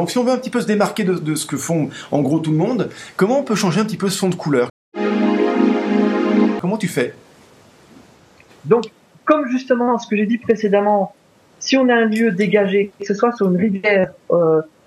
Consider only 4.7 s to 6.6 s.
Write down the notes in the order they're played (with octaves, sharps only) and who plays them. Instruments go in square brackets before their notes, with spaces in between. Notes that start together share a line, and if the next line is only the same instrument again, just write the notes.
[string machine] G#3 A#3 C4 D#4 F4 G#4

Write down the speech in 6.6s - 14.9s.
Comment tu fais? Donc comme justement ce que j'ai dit précédemment, si on a un lieu dégagé, que ce soit sur une rivière euh,